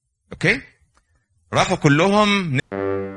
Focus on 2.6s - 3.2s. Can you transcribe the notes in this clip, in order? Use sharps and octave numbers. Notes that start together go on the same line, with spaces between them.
G2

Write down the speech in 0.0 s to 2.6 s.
okay راحوا كلهم